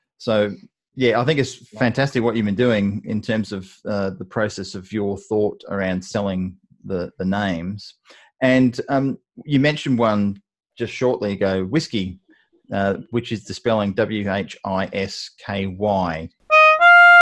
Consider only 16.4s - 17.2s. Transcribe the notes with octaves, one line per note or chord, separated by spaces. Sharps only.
D#5
F5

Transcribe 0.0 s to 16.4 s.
So yeah, I think it's fantastic what you've been doing in terms of uh, the process of your thought around selling the the names, and um, you mentioned one just shortly ago, whiskey uh, which is the spelling W H I S K Y.